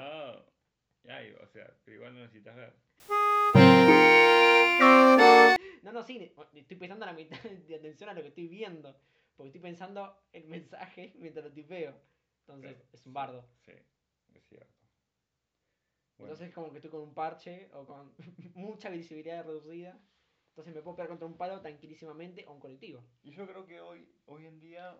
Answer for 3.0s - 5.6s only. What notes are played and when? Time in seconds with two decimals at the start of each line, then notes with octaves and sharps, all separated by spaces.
3.10 G#4
3.55 A2 C#3 F#3 C4 F4 A#4 G5
3.88 D#4 F4 G#4 C#7
4.42 D7
4.80 C4 C5 D5 C#6 E6 A#6
5.18 A#3 D4 F#4 A4 F#5 A6